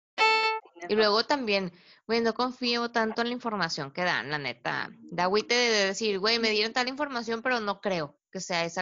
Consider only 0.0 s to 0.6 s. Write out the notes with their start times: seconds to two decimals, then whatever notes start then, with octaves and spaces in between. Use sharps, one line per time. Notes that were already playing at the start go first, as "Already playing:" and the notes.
0.17 A4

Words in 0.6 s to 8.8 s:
Y luego también, güey, no confío tanto en la información que dan, la neta. Da agüite de decir, güey, me dieron tal información, pero no creo que sea esa